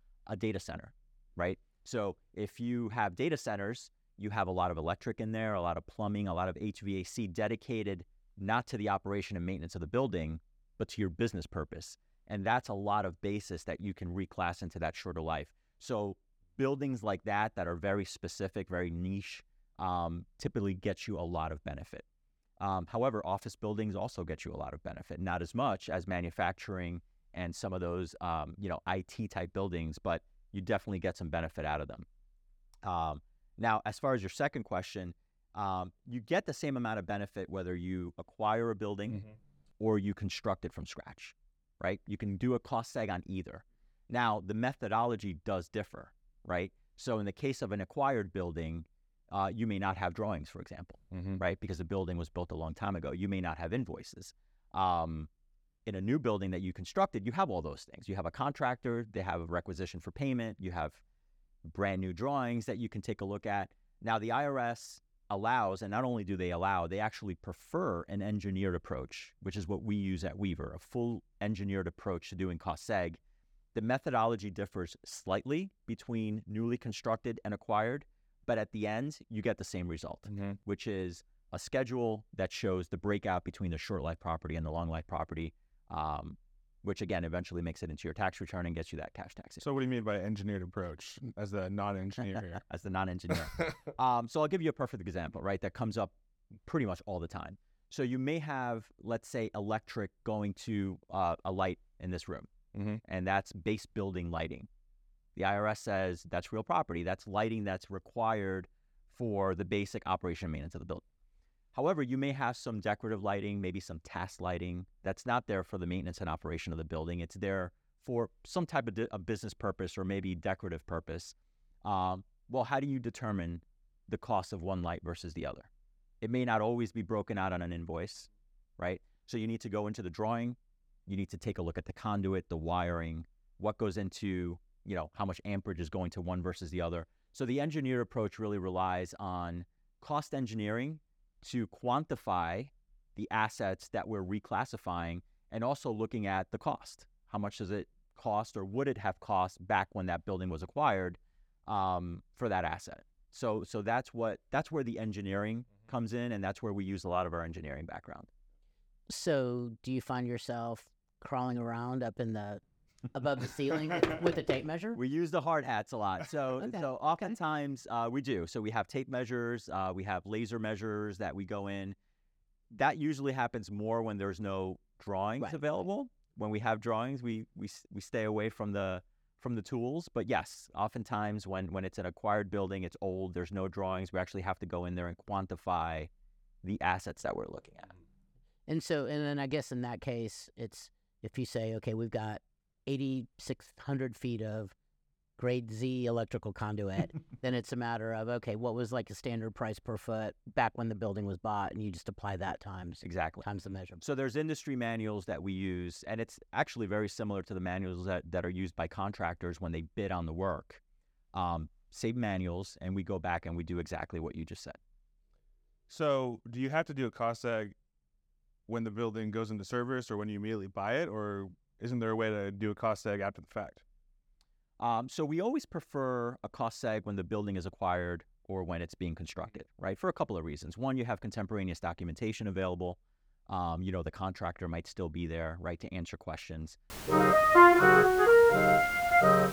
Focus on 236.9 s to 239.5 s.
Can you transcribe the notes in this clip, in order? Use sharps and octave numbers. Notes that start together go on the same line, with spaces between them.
D#2 C#3 F#3 C4 D#4
F5
D#5
F4
F4
D#2 C#3 F#3 C4 D#4 F#4
G#4
F#4
G#4
A#4
D#2 C#3 F#3 C4 D#4 F5
F5
D#2 C#3 F#3 C4 D#4 D#5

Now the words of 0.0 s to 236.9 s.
a data center, right? So if you have data centers, you have a lot of electric in there, a lot of plumbing, a lot of HVAC dedicated not to the operation and maintenance of the building, but to your business purpose. And that's a lot of basis that you can reclass into that shorter life. So buildings like that that are very specific, very niche, um, typically get you a lot of benefit. Um, however, office buildings also get you a lot of benefit, not as much as manufacturing and some of those, um, you know, IT type buildings, but you definitely get some benefit out of them. Um, now, as far as your second question, um, you get the same amount of benefit whether you acquire a building mm-hmm. or you construct it from scratch right? You can do a cost seg on either. Now, the methodology does differ, right? So, in the case of an acquired building, uh, you may not have drawings, for example, Mm-hmm. right? Because the building was built a long time ago. You may not have invoices. Um, in a new building that you constructed, you have all those things. You have a contractor, they have a requisition for payment, you have brand new drawings that you can take a look at. Now, the IRS allows, and not only do they allow, they actually prefer an engineered approach, which is what we use at Weaver, a full engineered approach to doing cost seg. The methodology differs slightly between newly constructed and acquired, but at the end, you get the same result Mm-hmm. which is a schedule that shows the breakout between the short life property and the long life property, um, which again eventually makes it into your tax return and gets you that cash tax So, what do you mean by engineered approach as the non-engineer as the non-engineer. um, so I'll give you a perfect example, right? That comes up pretty much all the time. So you may have, let's say, electric going to uh, a light in this room, Mhm. and that's base building lighting. The IRS says that's real property. That's lighting that's required for the basic operation and maintenance of the building. However, you may have some decorative lighting, maybe some task lighting that's not there for the maintenance and operation of the building. It's there for some type of di- a business purpose or maybe decorative purpose. Um, well, how do you determine the cost of one light versus the other? It may not always be broken out on an invoice, right? So you need to go into the drawing. You need to take a look at the conduit, the wiring, what goes into, you know, how much amperage is going to one versus the other. So the engineer approach really relies on cost engineering to quantify the assets that we're reclassifying and also looking at the cost. How much does it cost or would it have cost back when that building was acquired um, for that asset? So so that's what that's where the engineering comes in and that's where we use a lot of our engineering background. So, do you find yourself crawling around up in the above the ceiling with a tape measure? We use the hard hats a lot. So, Okay, so oftentimes uh, we do. So we have tape measures, uh, we have laser measures that we go in. That usually happens more when there's no drawings right. available. When we have drawings, we we we stay away from the from the tools. But yes, oftentimes when when it's an acquired building, it's old. There's no drawings. We actually have to go in there and quantify the assets that we're looking at. And so, and then I guess in that case, it's if you say, okay, we've got 8,600 feet of grade Z electrical conduit, then it's a matter of, okay, what was like a standard price per foot back when the building was bought? And you just apply that times, Exactly. times the measure. So there's industry manuals that we use, and it's actually very similar to the manuals that, that are used by contractors when they bid on the work. Um, same manuals, and we go back and we do exactly what you just said. So, do you have to do a cost seg when the building goes into service or when you immediately buy it, or isn't there a way to do a cost seg after the fact? Um, so we always prefer a cost seg when the building is acquired or when it's being constructed, right? For a couple of reasons. One, you have contemporaneous documentation available. Um, you know, the contractor might still be there, right, to answer questions.